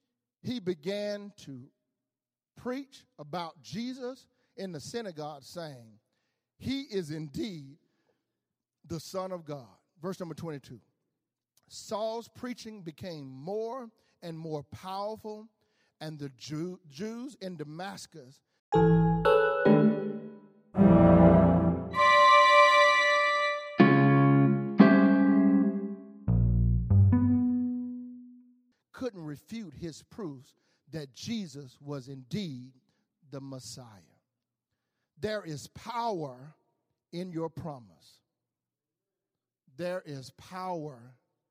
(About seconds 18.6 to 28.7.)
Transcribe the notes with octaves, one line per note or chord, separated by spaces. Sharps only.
G#1 E3 A4 G#5
G#4 A4 B4 C#5 E6 F#6
D#3 G#3 A3 D4 G4 B4
A#1 F2 E3 G3
D5 C6 D6 B6
C#3 G#3 C#4 F4
G3 G#3 C#4 G4 C5 E5
A#1
G2
B3